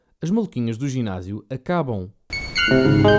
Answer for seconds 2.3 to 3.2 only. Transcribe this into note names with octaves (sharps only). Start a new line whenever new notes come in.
C#7
F6 F#6 C7 C#7
A2 C3
G#1 C#2 G#2
G#3 G6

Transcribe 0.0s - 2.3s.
As maluquinhas do ginásio acabam